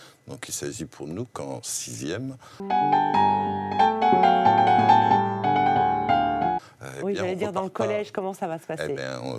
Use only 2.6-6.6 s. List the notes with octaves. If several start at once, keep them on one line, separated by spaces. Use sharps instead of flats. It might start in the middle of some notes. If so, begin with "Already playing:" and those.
Already playing: G3
F#5 G#5
D3
G5 A5
G2 G#5 A#5
G2
G#5
A3 G5 A5
F#5 G#5
F#3
F5 G5
A2 G5 A5
G5
F#5 G#5
A2 G#5
G5 A5
G#5
G3 G5 A5
D3 F#5 G#5
F#5
G5
D2 F#5 G#5
D2 F5 G5
F3 F#5 G#5